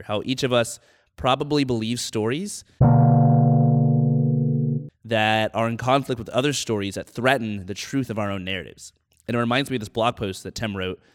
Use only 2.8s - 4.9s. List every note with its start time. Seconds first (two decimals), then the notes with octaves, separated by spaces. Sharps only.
2.81 B2 D3 A#3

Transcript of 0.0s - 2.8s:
how each of us probably believes stories